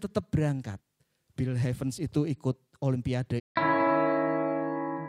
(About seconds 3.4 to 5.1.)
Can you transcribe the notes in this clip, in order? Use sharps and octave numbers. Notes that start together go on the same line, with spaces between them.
D#3 C#4 E4